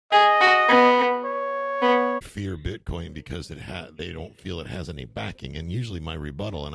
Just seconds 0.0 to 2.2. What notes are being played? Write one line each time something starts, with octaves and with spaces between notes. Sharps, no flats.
G#4 D#5
F#4
B3
C#5
B3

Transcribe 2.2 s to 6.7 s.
fear Bitcoin because it ha- they don't feel it has any backing. And usually my rebuttal, and